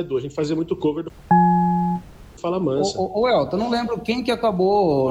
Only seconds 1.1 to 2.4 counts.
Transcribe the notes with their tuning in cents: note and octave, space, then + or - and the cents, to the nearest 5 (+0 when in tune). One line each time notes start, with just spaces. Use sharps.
F3 +25 G#5 +20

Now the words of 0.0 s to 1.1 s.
Du? A gente fazia muito cover do